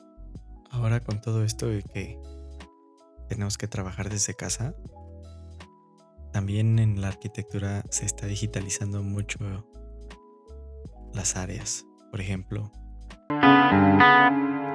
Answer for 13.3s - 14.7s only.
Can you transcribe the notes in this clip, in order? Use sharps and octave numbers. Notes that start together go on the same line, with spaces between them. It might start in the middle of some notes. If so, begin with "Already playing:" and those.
Already playing: D3
C#3 B3
G2
B3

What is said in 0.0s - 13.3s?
Ahora con todo esto de que tenemos que trabajar desde casa. También en la arquitectura se está digitalizando mucho las áreas. Por ejemplo,